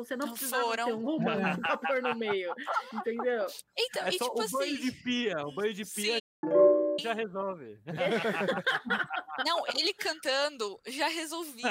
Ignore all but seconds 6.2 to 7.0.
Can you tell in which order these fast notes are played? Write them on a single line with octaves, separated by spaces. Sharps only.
D#4 B4 D5 F#4 G4